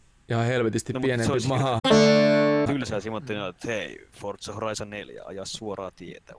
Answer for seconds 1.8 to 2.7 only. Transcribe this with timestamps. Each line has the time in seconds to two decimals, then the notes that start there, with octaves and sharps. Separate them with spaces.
1.84 C4
1.90 D3 A3 D4